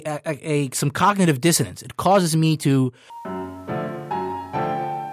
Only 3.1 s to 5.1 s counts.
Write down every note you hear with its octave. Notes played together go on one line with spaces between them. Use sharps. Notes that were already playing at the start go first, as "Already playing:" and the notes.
Already playing: A#5
F#2
D3 F3 A3
F#2 G#5 A#5
D3 F3 A3 G5 A5